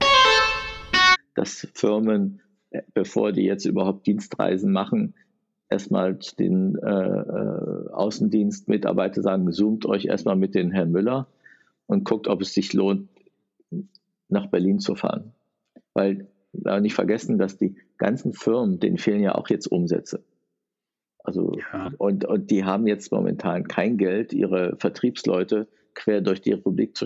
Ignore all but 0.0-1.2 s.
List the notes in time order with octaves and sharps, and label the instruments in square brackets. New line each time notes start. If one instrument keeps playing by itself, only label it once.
[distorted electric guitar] C#5
C5
A4
F#4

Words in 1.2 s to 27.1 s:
dass Firmen, äh, bevor die jetzt überhaupt Dienstreisen machen, erstmal den äh, äh, Außendienstmitarbeiter sagen, zoomt euch erstmal mit den Herrn Müller und guckt, ob es sich lohnt, nach Berlin zu fahren. Weil da nicht vergessen, dass die ganzen Firmen, denen fehlen ja auch jetzt Umsätze. Also ja. und, und die haben jetzt momentan kein Geld, ihre Vertriebsleute quer durch die Republik zu